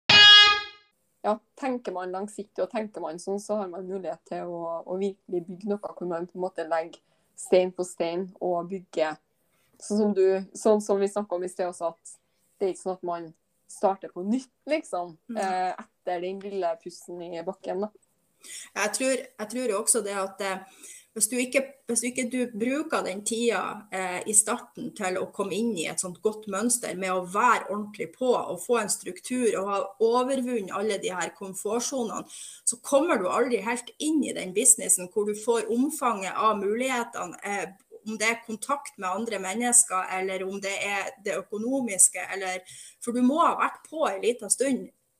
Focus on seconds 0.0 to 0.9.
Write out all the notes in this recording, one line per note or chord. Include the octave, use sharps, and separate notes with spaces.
G#4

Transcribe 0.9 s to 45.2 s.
ja, Tenker man langsiktig og tenker man sånn, så har man mulighet til å, å virkelig bygge noe hvor man på en måte legger stein på stein og bygger sånn som, du, sånn som vi snakka om i sted også, at det er ikke sånn at man starter på nytt, liksom, eh, etter den lille pusten i bakken. da. Jeg tror, jeg tror jo også det at eh, hvis du ikke, hvis du ikke du bruker den tida eh, i starten til å komme inn i et sånt godt mønster med å være ordentlig på og få en struktur og ha overvunnet alle de her komfortsonene, så kommer du aldri helt inn i den businessen hvor du får omfanget av mulighetene. Eh, om det er kontakt med andre mennesker, eller om det er det økonomiske, eller For du må ha vært på en liten stund